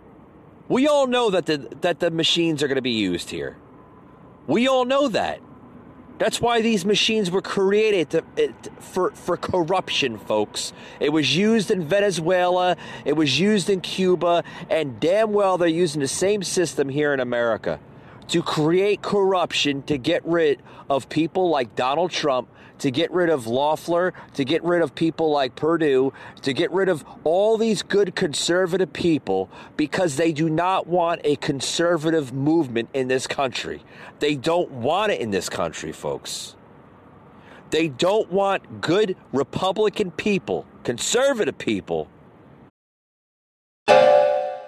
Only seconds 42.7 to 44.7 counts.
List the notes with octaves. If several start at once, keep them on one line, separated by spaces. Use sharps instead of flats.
C5 D5 F5 F#5 G#5 A5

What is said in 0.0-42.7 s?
We all know that the, that the machines are going to be used here. We all know that. That's why these machines were created to, it, for, for corruption, folks. It was used in Venezuela, it was used in Cuba, and damn well they're using the same system here in America to create corruption to get rid of people like Donald Trump, to get rid of Loeffler, to get rid of people like Perdue, to get rid of all these good conservative people because they do not want a conservative movement in this country. They don't want it in this country, folks. They don't want good Republican people, conservative people,